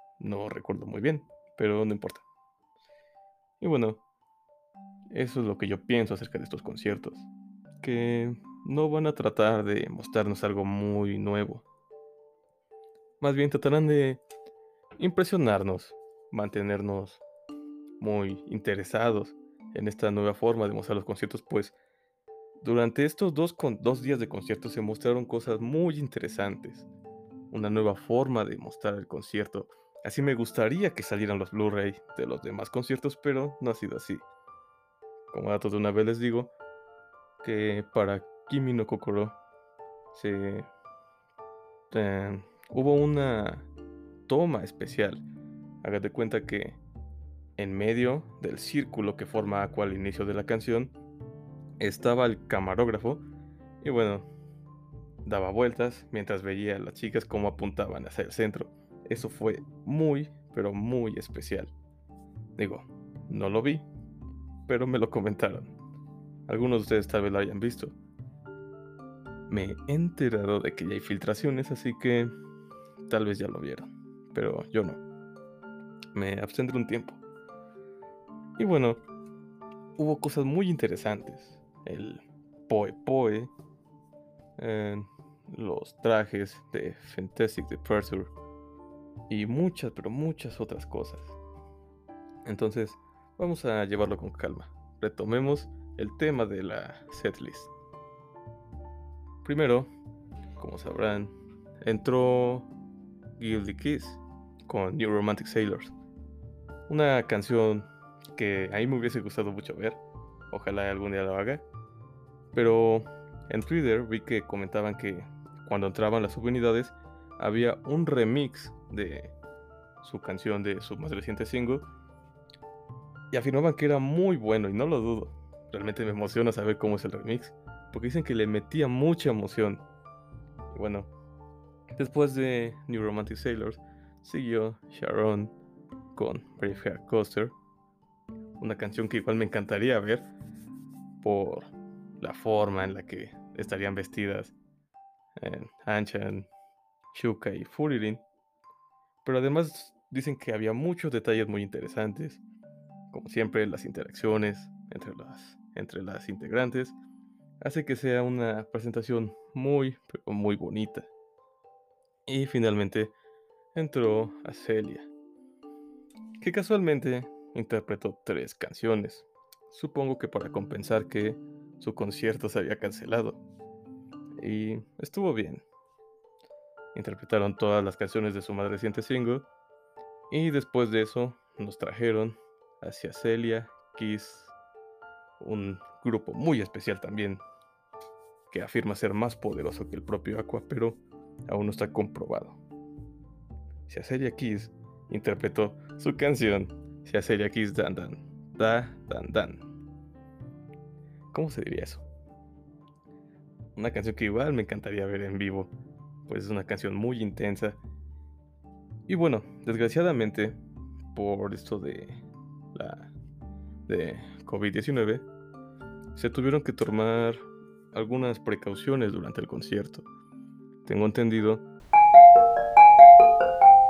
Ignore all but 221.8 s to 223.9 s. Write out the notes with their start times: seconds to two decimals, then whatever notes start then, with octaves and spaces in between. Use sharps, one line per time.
221.93 G#5
222.14 F5
222.36 A#4
222.57 D5
222.77 G#5
222.99 F5
223.20 A4
223.41 C5
223.61 G5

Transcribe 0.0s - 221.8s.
no recuerdo muy bien, pero no importa. Y bueno, eso es lo que yo pienso acerca de estos conciertos, que no van a tratar de mostrarnos algo muy nuevo. Más bien tratarán de impresionarnos, mantenernos muy interesados en esta nueva forma de mostrar los conciertos, pues durante estos dos, dos días de conciertos se mostraron cosas muy interesantes. Una nueva forma de mostrar el concierto. Así me gustaría que salieran los Blu-ray de los demás conciertos, pero no ha sido así. Como dato de una vez les digo que para Kimi no Kokoro se eh, hubo una toma especial. Hágate cuenta que en medio del círculo que forma Aqua al inicio de la canción estaba el camarógrafo y bueno, daba vueltas mientras veía a las chicas cómo apuntaban hacia el centro. Eso fue muy, pero muy especial. Digo, no lo vi, pero me lo comentaron. Algunos de ustedes tal vez lo hayan visto. Me he enterado de que ya hay filtraciones, así que tal vez ya lo vieron. Pero yo no. Me abstendré un tiempo. Y bueno, hubo cosas muy interesantes. El Poe Poe, eh, los trajes de Fantastic Departure y muchas, pero muchas otras cosas. Entonces, vamos a llevarlo con calma. Retomemos el tema de la setlist. Primero, como sabrán, entró Guilty Kiss con New Romantic Sailors. Una canción que a mí me hubiese gustado mucho ver. Ojalá algún día lo haga. Pero en Twitter vi que comentaban que cuando entraban las subunidades había un remix de su canción de su más reciente single. Y afirmaban que era muy bueno y no lo dudo. Realmente me emociona saber cómo es el remix. Porque dicen que le metía mucha emoción. Y bueno, después de New Romantic Sailors, siguió Sharon con Braveheart Coaster. Una canción que igual me encantaría ver por la forma en la que estarían vestidas eh, Anchan, Shuka y Furirin. Pero además dicen que había muchos detalles muy interesantes. Como siempre, las interacciones entre las entre las integrantes, hace que sea una presentación muy, muy bonita. Y finalmente entró a Celia, que casualmente interpretó tres canciones, supongo que para compensar que su concierto se había cancelado. Y estuvo bien. Interpretaron todas las canciones de su más reciente single y después de eso nos trajeron hacia Celia, Kiss, un grupo muy especial también que afirma ser más poderoso que el propio Aqua, pero aún no está comprobado. Si Celia Kiss interpretó su canción Si Celia Kiss Dan Dan, Da Dan Dan. ¿Cómo se diría eso? Una canción que igual me encantaría ver en vivo, pues es una canción muy intensa. Y bueno, desgraciadamente, por esto de la de COVID-19, se tuvieron que tomar algunas precauciones durante el concierto. Tengo entendido